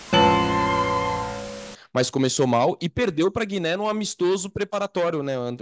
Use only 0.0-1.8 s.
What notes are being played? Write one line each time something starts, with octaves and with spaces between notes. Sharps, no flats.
A1 F2 G#3 B4 C#5 A5 C6 F#7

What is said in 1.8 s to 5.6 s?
mas começou mal e perdeu para Guiné no amistoso preparatório, né,